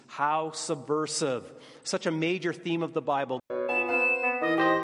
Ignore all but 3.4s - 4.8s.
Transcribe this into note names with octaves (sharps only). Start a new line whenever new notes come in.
B2 C#5
B3 F4 G#5 E7
C4 B4 F5 E7
B3
D#3 E3 D#5 D6 D#6
G4 C5 D#5 A#6